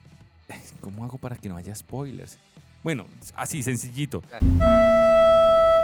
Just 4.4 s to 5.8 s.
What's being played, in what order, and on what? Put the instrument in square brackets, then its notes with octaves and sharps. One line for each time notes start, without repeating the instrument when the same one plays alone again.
[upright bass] F2 D3
[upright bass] D#3 A#3 [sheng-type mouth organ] E5